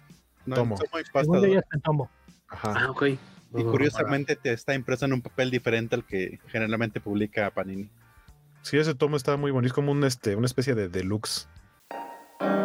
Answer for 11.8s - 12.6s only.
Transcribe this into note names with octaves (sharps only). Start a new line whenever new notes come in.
A#5
E3 G3 A3 B3 D#4